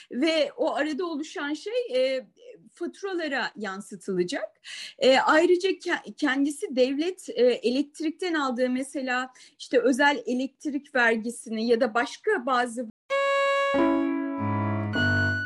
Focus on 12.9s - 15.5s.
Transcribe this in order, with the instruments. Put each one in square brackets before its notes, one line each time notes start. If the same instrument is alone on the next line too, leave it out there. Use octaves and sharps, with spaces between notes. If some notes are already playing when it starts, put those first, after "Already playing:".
[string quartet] C#5
[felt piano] C#4 E4
[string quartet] G#2
[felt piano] G1 [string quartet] F#6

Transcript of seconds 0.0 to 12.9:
ve o arada oluşan şey e, faturalara yansıtılacak. E, ayrıca ke- kendisi devlet e, elektrikten aldığı mesela işte özel elektrik vergisini ya da başka bazı